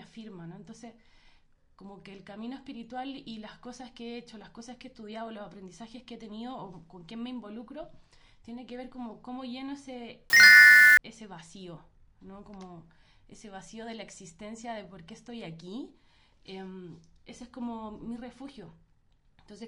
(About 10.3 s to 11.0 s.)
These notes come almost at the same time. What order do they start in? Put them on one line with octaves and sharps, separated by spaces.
A#6 C7 F#6 A6